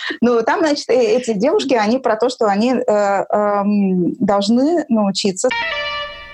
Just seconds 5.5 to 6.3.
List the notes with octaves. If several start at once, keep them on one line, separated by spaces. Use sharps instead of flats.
A#4
E5
D5